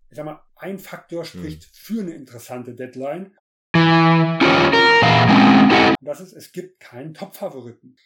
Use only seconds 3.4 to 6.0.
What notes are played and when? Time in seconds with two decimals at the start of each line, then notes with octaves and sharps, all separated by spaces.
3.75 E3
4.41 C#4 F4 G4 C#5
4.73 A#4
5.02 A#2 E3 F5
5.29 G#3 C4 C#4
5.70 C4 E4 G4 A4 D#5 F#5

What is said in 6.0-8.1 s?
Und das ist, es gibt keinen Top-Favoriten.